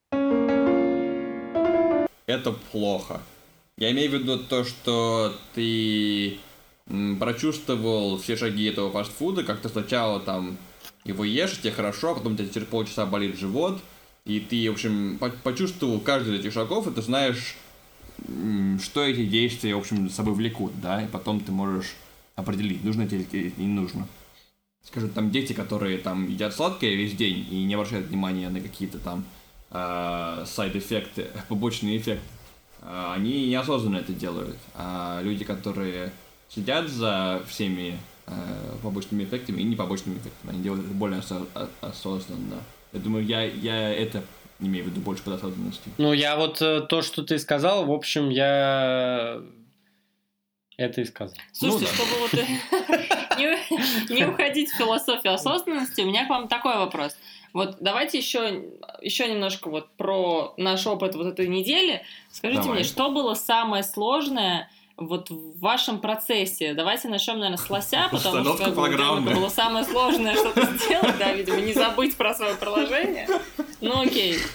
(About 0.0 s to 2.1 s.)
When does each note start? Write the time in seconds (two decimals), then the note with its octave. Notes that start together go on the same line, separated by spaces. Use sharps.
0.12 C#4
0.31 A#3
0.48 C#4
0.66 F4
1.55 E4
1.65 F4
1.73 E4
1.91 D4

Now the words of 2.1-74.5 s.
это плохо. Я имею в виду то, что ты прочувствовал все шаги этого фастфуда, как ты сначала там его ешь, тебе хорошо, а потом у тебя через полчаса болит живот, и ты, в общем, по- почувствовал каждый из этих шагов, и ты знаешь, что эти действия, в общем, за собой влекут, да, и потом ты можешь определить, нужно тебе или не нужно. Скажем, там дети, которые там едят сладкое весь день и не обращают внимания на какие-то там э, сайд-эффекты, побочные эффекты, э, они неосознанно это делают. А люди, которые следят за всеми э, побочными эффектами и не побочными эффектами, они делают это более осо- осознанно. Я думаю, я, я это имею в виду больше под осознанностью. Ну, я вот то, что ты сказал, в общем, я это и сказал. Слушайте, Ну да. чтобы вот не, не уходить в философию осознанности, у меня к вам такой вопрос. Вот давайте еще, еще немножко вот про наш опыт вот этой недели. Скажите Давай. мне, что было самое сложное вот в вашем процессе? Давайте начнем, наверное, с лося, потому что Установка как бы, программы. это было самое сложное что-то сделать, да, видимо, не забыть про свое приложение. Ну окей.